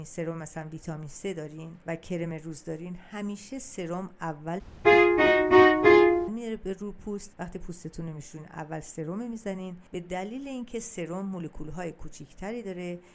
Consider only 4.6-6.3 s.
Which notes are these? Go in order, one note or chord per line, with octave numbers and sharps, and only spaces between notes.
F4 G#4
D#4 F#4
D#4 F#4
F4 G#4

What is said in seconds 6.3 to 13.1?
میره به رو پوست. وقتی پوستتون رو میشون اول سرم می‌زنین. به دلیل اینکه سرم مولکول های کوچیکتری داره